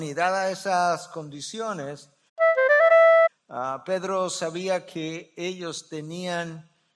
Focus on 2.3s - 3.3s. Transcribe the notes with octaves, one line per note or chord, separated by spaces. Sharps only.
E5
C5
D5
E5
E5